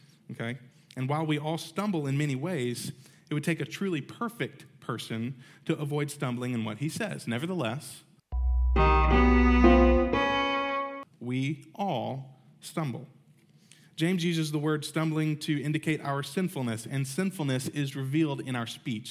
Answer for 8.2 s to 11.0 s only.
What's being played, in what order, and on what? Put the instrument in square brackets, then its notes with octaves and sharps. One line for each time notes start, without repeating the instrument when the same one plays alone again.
[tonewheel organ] B1
[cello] D#3 [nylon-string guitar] G4
[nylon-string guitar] F#3 G4 [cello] B3
[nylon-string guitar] C4 F4
[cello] C#4 [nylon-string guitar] B4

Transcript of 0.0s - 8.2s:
Okay? And while we all stumble in many ways, it would take a truly perfect person to avoid stumbling in what he says. Nevertheless,